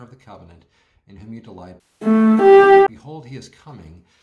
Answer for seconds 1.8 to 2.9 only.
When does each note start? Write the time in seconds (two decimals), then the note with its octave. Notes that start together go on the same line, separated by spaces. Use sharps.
2.03 A3
2.42 G4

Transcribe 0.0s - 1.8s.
of the covenant in whom you delight.